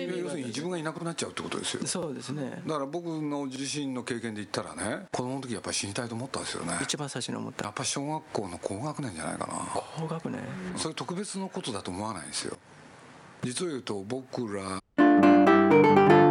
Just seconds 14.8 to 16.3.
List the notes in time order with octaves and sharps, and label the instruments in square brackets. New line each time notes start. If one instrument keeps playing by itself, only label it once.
[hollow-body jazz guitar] A3 D4 F4
G2
D4 F4
G2
E4 G4
G2
D3 A#4
A4
G2
G4
D3 F4 A4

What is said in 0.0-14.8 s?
要するに自分がいなくなっちゃうってことですよ。そうですね。だから僕の自身の経験で言ったらね子供の時やっぱり死にたいと思ったんですよね。一番最初に思った。やっぱ小学校の高学年じゃないかな。高学年？それ特別のことだと思わないんですよ実を言うと僕ら